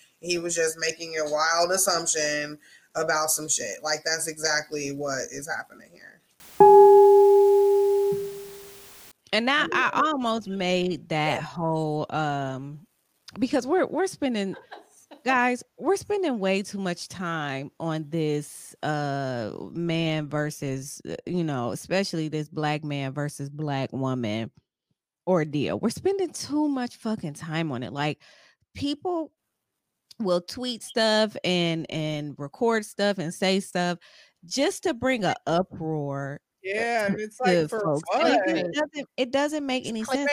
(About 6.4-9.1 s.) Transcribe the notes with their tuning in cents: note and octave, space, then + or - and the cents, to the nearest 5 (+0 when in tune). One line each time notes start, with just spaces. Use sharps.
G4 +30 G#5 +15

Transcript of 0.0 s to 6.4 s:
he was just making a wild assumption about some shit. Like that's exactly what is happening here.